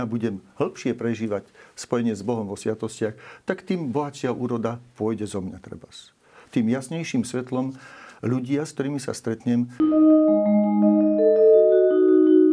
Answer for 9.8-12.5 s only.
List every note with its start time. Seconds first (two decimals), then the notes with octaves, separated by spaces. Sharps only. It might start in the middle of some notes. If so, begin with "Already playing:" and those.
Already playing: D#4
9.92 D#5
10.10 D#5
10.28 G#3
10.46 G#3
10.64 D#4
10.82 D#5
11.01 D#5
11.18 A4
11.36 D#5
11.54 F#4
11.72 F#4
11.91 D#4
12.08 F#4
12.27 D#4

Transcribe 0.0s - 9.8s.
ja budem hĺbšie prežívať spojenie s Bohom vo sviatostiach, tak tým bohatšia úroda pôjde zo mňa trebas. Tým jasnejším svetlom ľudia, s ktorými sa stretnem,